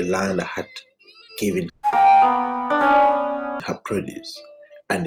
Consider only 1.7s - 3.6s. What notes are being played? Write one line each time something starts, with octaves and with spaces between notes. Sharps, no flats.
G#5
A#3 G5
B3
D4
C#4 G#5